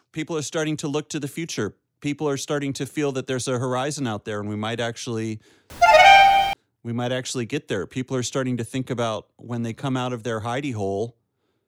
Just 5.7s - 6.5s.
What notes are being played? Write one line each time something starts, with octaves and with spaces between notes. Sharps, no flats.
F5
A5
D#5
F#5
G5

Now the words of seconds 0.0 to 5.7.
People are starting to look to the future. People are starting to feel that there's a horizon out there and we might actually